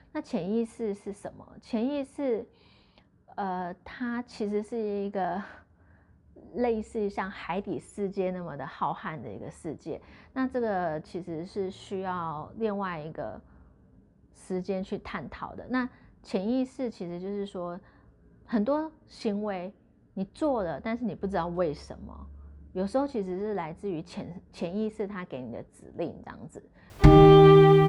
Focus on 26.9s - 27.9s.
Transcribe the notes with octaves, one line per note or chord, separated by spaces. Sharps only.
D#3 G4